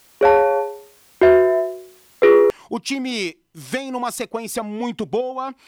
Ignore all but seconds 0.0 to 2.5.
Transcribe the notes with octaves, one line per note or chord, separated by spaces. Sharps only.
G#4 C#5 F5 A5
F#4 B4 E5
F4 G#4 B4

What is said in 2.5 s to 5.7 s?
o time vem numa sequência muito boa.